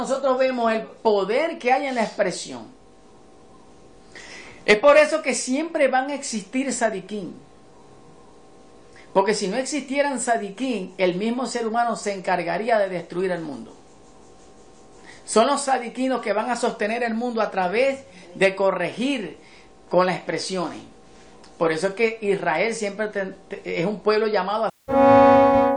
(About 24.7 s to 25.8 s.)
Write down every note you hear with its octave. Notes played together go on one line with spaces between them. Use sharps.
B3 C#4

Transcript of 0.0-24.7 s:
nosotros vemos el poder que hay en la expresión. Es por eso que siempre van a existir sadiquín. Porque si no existieran sadiquín, el mismo ser humano se encargaría de destruir el mundo. Son los sadiquín los que van a sostener el mundo a través de corregir con las expresiones. Por eso es que Israel siempre es un pueblo llamado a